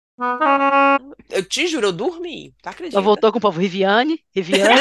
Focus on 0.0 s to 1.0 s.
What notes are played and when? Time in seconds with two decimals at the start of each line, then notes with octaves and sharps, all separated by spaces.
0.21 B3
0.41 D#4
0.46 C#4
0.59 C#4
0.71 C#4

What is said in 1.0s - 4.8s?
Eu te juro, eu dormi. Tu acredita? Só voltou com o povo Riviane. Riviane.